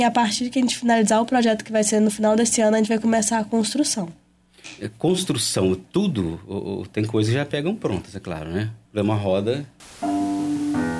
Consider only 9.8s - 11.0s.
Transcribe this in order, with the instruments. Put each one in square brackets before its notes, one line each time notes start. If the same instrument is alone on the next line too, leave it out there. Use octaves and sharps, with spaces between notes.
[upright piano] G2 F5
G2
D3
D3
E2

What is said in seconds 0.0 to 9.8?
E a partir que a gente finalizar o projeto, que vai ser no final desse ano, a gente vai começar a construção. É, construção, tudo, tem coisas que já pegam prontas, é claro, né? É uma roda.